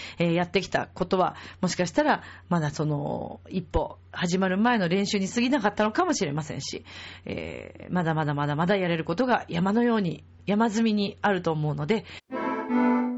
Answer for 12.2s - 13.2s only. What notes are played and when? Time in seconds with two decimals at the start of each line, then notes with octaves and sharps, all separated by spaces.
12.30 B2 A3 C4 E4 A4
12.69 C3 G3 B3 D4 A4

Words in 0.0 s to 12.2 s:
えー、やってきたことは、もしかしたら、まだその、一歩、始まる前の練習に過ぎなかったのかもしれませんし、えー、まだまだまだまだやれることが山のように、山積みにあると思うので、